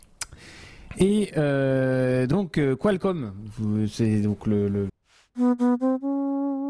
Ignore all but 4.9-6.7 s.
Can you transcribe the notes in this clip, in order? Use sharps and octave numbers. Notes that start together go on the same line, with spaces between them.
B3
B3
C4
C#4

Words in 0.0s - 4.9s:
Et euh, donc euh, Qualcomm, c'est donc le,